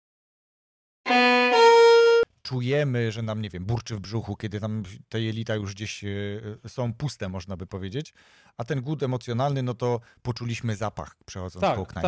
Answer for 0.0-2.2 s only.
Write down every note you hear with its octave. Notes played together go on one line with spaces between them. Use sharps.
B3
A#4